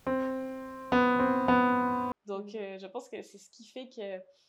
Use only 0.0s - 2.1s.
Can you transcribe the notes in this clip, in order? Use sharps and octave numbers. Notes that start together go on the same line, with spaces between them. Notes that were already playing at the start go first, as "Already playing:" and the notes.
C4
B3
C4
B3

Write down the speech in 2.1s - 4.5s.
Donc Mm. euh, je pense que c'est ce qui fait que